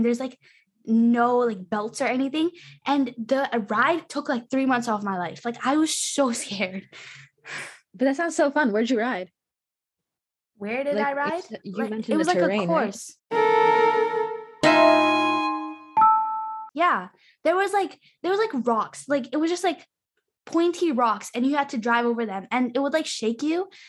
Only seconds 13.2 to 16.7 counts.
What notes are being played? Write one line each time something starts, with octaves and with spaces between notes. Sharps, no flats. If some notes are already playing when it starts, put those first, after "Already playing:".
A4 A#4
A2 D#4 F4 E5 G#5 C6
A5 E6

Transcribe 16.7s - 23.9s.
Right? Yeah. There was like there was like rocks. Like it was just like pointy rocks and you had to drive over them and it would like shake you.